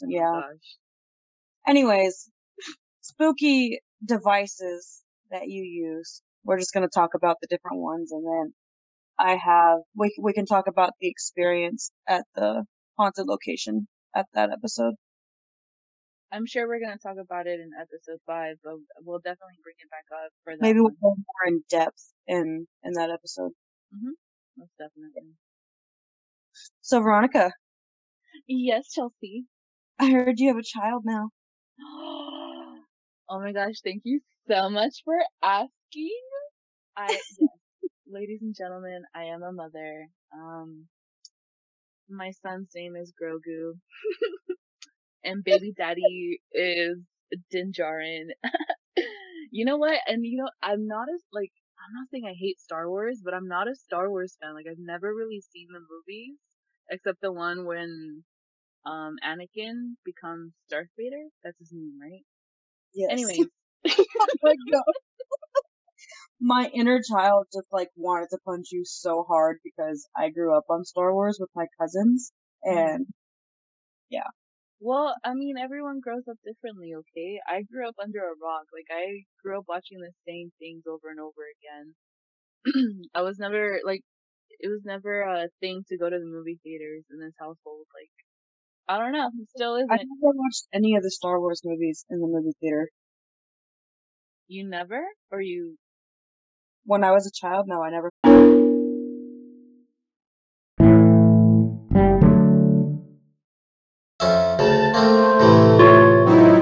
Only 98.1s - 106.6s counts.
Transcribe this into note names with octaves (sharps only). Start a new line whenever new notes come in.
B3 D4 E4 A#4 C#5
A2 E3
F#1 G3
D3 F#3 A3
F2 C#4 E5
D2 C#3 A5
A3 A#3 C4 C5
A2 C3 E3
F4 C#5
F#3 C4 D#4 E4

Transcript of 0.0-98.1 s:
Oh Yeah. gosh. Anyways, spooky devices that you use. We're just going to talk about the different ones and then I have, we, we can talk about the experience at the haunted location at that episode. I'm sure we're gonna talk about it in episode five, but we'll definitely bring it back up for that. Maybe we'll go more in depth in, in that episode. Most definitely. So Veronica, Yes, Chelsea. I heard you have a child now. oh my gosh, thank you so much for asking. I yes, ladies and gentlemen, I am a mother. Um, my son's name is Grogu, and baby daddy is Din Djarin. you know what? And you know, I'm not as like I'm not saying I hate Star Wars, but I'm not a Star Wars fan. Like I've never really seen the movies except the one when um Anakin becomes Darth Vader. That's his name, right? Yes. Anyways, oh my god. My inner child just like wanted to punch you so hard because I grew up on Star Wars with my cousins mm-hmm. and yeah. well, I mean, everyone grows up differently, okay? I grew up under a rock. Like I grew up watching the same things over and over again. I was never like it was never a thing to go to the movie theaters in this household. Like I don't know, it still isn't. I never watched any of the Star Wars movies in the movie theater. You never? Or you When I was a child, no, I never